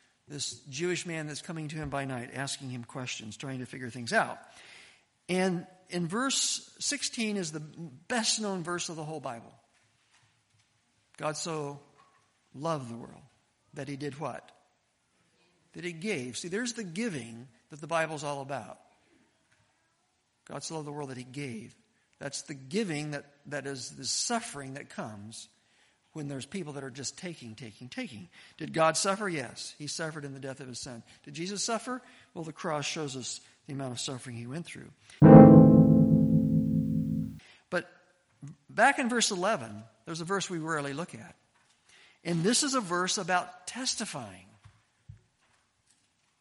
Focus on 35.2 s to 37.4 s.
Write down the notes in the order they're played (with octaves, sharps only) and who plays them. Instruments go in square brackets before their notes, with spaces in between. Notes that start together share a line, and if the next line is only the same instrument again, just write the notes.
[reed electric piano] D2 G#2 D#3 E3 A3 C4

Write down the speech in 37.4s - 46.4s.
But back in verse 11, there's a verse we rarely look at. And this is a verse about testifying.